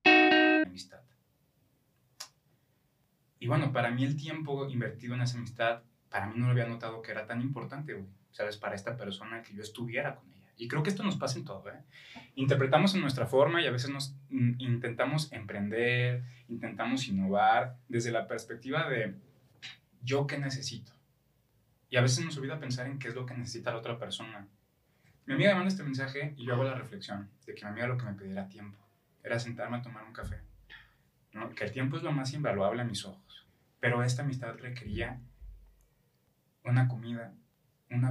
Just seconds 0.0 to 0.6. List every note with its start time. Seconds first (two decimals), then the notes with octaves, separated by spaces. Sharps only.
0.06 D#4 F#4
0.31 D#4